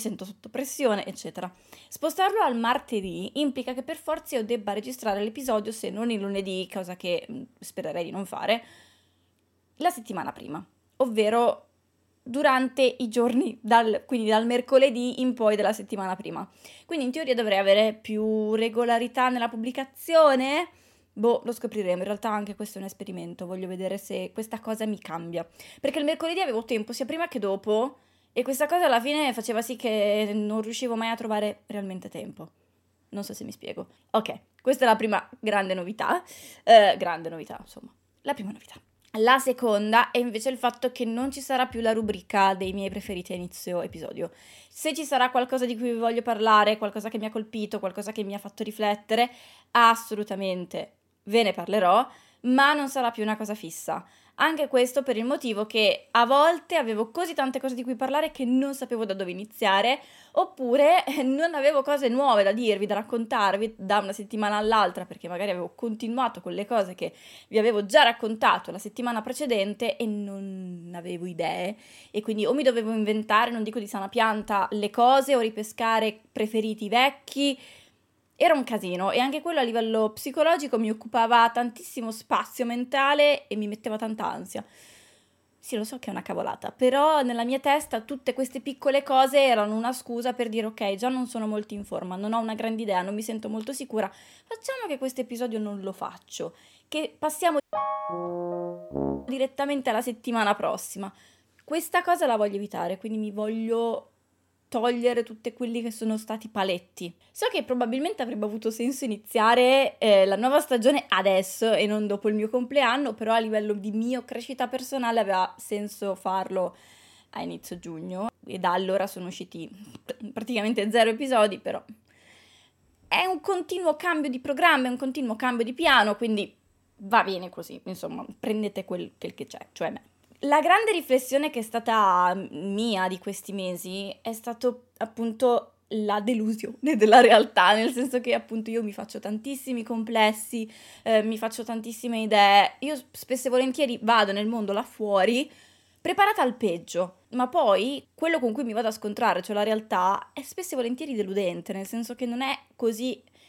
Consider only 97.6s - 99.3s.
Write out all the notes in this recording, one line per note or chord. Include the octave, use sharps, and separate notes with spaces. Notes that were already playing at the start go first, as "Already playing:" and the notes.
D#5 G#5 C#6
F3
D#5
C#2